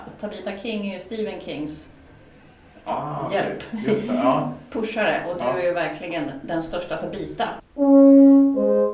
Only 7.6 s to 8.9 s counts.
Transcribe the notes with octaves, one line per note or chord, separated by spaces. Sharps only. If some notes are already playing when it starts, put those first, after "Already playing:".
C#4
G#3 G#4 C5